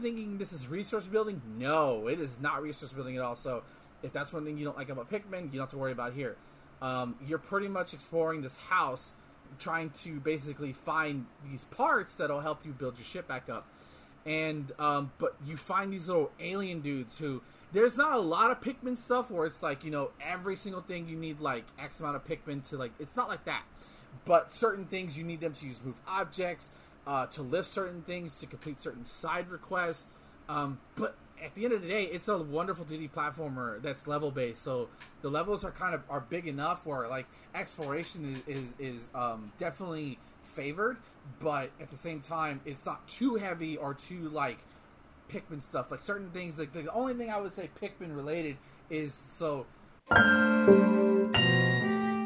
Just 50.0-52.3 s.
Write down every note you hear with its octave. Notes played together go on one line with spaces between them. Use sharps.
A3 D4 C5 F6 G6
G3
B2 F3 A#6 F7
A3 G4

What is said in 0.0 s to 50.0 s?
thinking this is resource building, no, it is not resource building at all. So if that's one thing you don't like about Pikmin, you don't have to worry about here. Um, you're pretty much exploring this house, trying to basically find these parts that'll help you build your ship back up and um, but you find these little alien dudes who there's not a lot of Pikmin stuff where it's like you know every single thing you need like X amount of Pikmin to like it's not like that, but certain things you need them to use move objects, uh, to lift certain things, to complete certain side requests. Um, but at the end of the day, it's a wonderful 2D platformer that's level based. So the levels are kind of are big enough where like exploration is is, is um, definitely favored, but at the same time, it's not too heavy or too like Pikmin stuff. Like certain things, like the only thing I would say Pikmin related is so.